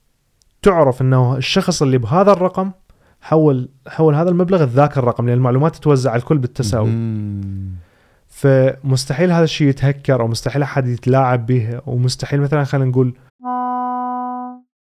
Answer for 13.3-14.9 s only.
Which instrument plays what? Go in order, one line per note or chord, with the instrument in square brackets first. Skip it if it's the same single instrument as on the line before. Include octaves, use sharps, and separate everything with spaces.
[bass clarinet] B3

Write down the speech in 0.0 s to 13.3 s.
تعرف إنه الشخص اللي بهذا الرقم حول حول هذا المبلغ ذاك الرقم لأن المعلومات تتوزع على الكل بالتساوي. مم. فمستحيل هذا الشيء يتهكر أو مستحيل أحد يتلاعب به ومستحيل مثلا خلينا نقول